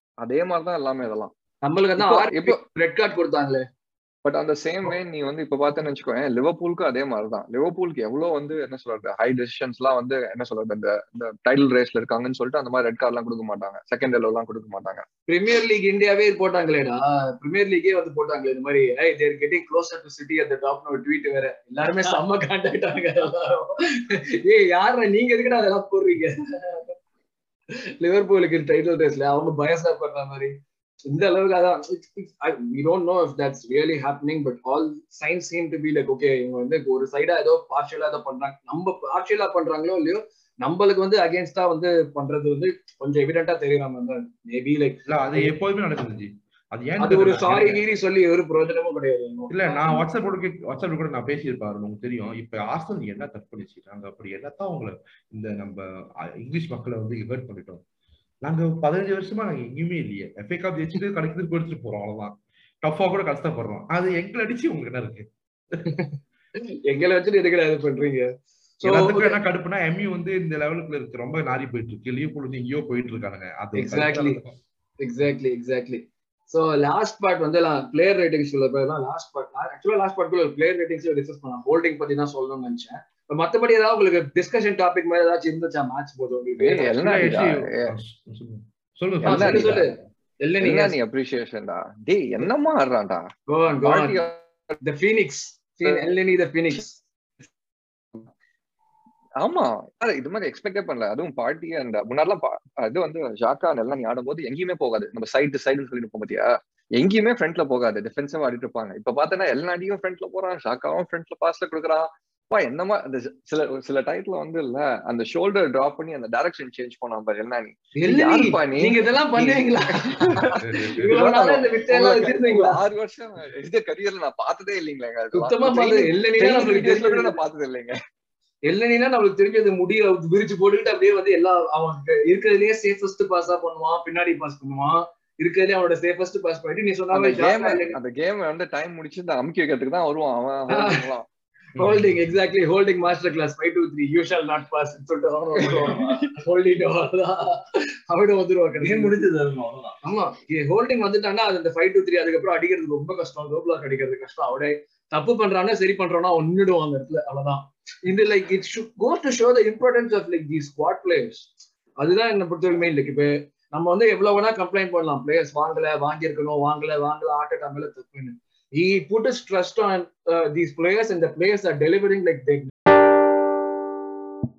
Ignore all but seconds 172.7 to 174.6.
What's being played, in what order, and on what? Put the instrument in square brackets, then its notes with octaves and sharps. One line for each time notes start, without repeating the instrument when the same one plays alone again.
[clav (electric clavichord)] D4 G4 A#4 D5